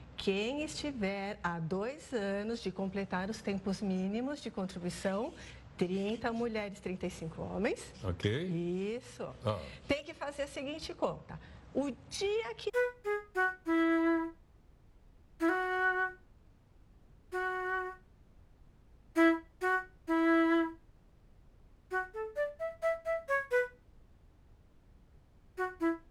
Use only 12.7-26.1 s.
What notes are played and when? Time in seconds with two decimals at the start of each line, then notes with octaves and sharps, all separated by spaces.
12.74 B4
13.05 G#4
13.35 F#4
13.66 E4
15.40 E4
15.49 F#4
17.32 F#4
19.16 E4
19.61 F#4
20.08 E4
21.91 F#4
22.14 A4
22.36 D5
22.60 E5
22.82 E5
23.05 E5
23.29 C#5
23.51 B4
25.58 F#4
25.80 E4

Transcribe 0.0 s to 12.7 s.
quem estiver há dois anos de completar os tempos mínimos de contribuição, 30 mulheres, 35 homens, Ok? isso. Ah. Tem que fazer a seguinte conta. O dia que